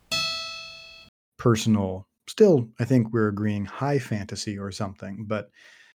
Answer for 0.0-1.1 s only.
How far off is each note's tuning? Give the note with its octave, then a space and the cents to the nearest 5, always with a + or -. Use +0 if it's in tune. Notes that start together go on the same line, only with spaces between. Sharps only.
E5 -5 A5 -35